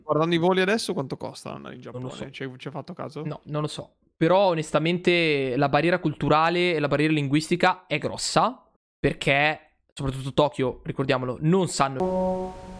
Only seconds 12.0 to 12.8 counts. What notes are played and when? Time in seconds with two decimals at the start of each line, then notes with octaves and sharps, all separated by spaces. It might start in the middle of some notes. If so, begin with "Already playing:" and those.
Already playing: F#3